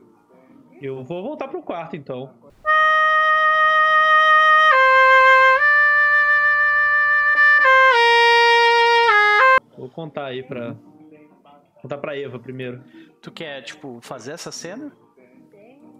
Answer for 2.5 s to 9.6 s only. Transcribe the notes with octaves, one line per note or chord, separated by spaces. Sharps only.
D#5
C5
D5
D5
D5
C5
A#4
G#4
C5